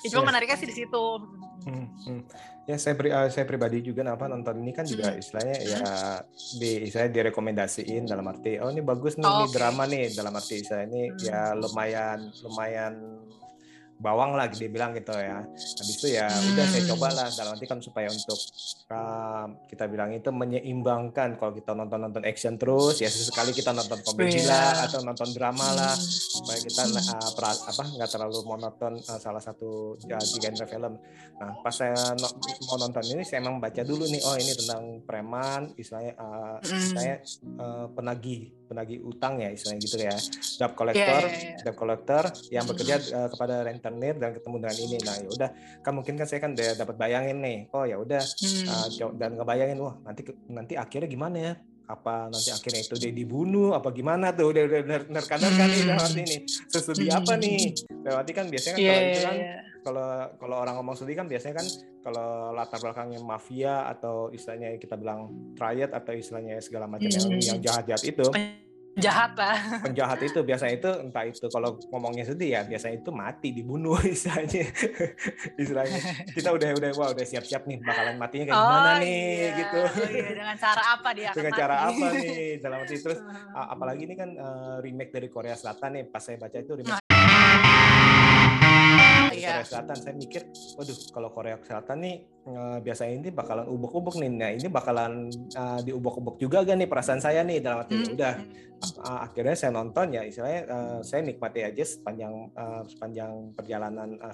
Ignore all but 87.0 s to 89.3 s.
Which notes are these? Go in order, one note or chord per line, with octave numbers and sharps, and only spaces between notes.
G2 E5
G3 G#3
C3 G#3
D#3
C#4 G5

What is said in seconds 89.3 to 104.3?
dari iya. Korea Selatan saya mikir waduh kalau Korea Selatan nih uh, biasanya ini bakalan ubuk-ubuk nih nah ini bakalan uh, diubuk-ubuk juga gak nih perasaan saya nih dalam arti hmm. udah uh, akhirnya saya nonton ya istilahnya uh, saya nikmati aja sepanjang uh, sepanjang perjalanan uh,